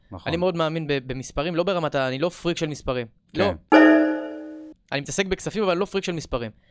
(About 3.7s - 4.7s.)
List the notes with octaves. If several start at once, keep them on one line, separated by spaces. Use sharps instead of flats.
D#4 A4 C5 D5 E5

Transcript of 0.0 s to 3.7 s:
נכון. אני מאוד מאמין במספרים, לא ברמת ה... אני לא פריק של מספרים. כן. לא.